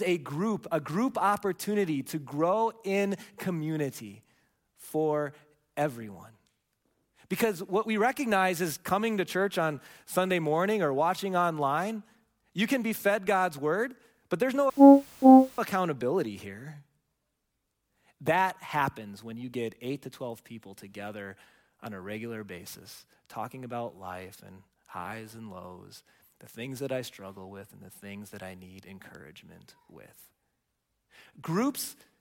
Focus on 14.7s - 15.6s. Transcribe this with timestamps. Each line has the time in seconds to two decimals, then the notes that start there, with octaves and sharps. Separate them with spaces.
14.79 C#4
15.24 C4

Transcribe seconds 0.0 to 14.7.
a group, a group opportunity to grow in community for everyone. Because what we recognize is coming to church on Sunday morning or watching online, you can be fed God's word, but there's no